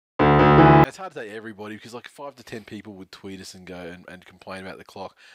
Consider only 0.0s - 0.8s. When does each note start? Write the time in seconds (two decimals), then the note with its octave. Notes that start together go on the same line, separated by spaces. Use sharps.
0.19 D2
0.39 D2
0.58 E3